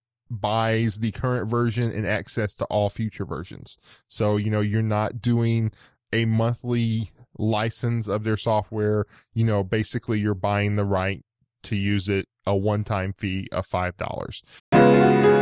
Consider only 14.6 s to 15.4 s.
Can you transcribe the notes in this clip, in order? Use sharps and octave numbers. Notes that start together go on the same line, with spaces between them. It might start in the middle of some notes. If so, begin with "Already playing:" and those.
C#3 G#3 B3 F4
F4
F#4
G#4